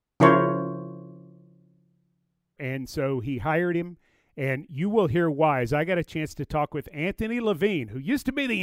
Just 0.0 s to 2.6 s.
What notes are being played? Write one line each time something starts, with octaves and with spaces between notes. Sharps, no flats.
C#3 F3 E4 A#4 C5 C#5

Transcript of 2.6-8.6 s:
And so he hired him. And you will hear why. As I got a chance to talk with Anthony Levine, who used to be the